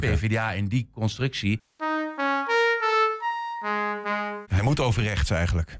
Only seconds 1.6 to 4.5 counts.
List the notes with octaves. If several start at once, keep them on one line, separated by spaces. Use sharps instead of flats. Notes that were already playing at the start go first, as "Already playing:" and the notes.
D#4
C#4
A#4
A4
A#5
G#3
G#3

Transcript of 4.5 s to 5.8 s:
Hij moet over rechts eigenlijk.